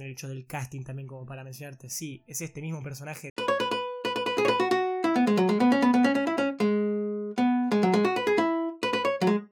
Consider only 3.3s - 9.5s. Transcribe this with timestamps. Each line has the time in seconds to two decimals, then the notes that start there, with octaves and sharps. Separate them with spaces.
3.38 B4
3.48 C#5
3.60 B4
3.71 B4
4.05 B4
4.16 B4
4.26 B4
4.38 G#4
4.45 C#5
4.48 B4
4.60 F#4
4.71 F#4
5.04 E4
5.16 B3
5.27 G#3
5.37 F#3
5.49 G#3
5.60 B3
5.72 C#4
5.82 B3
5.94 B3
6.04 C#4
6.15 C#4
6.27 E4
6.38 C#4
6.60 G#3
7.38 B3
7.72 G#3
7.83 F#3
7.94 G#3
8.05 F#4
8.16 B4
8.27 G#4
8.38 E4
8.83 B4
8.93 B4
9.05 C#5
9.21 F#3
9.27 G#3